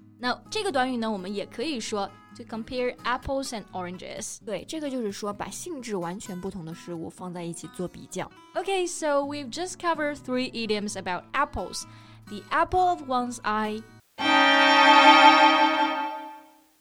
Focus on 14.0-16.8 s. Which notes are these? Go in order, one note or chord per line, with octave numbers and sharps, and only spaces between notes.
C#4 D#4 G5 A5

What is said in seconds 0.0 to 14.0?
那这个短语呢，我们也可以说 to compare apples and oranges。对，这个就是说把性质完全不同的事物放在一起做比较。Okay, so we've just covered three idioms about apples: the apple of one's eye,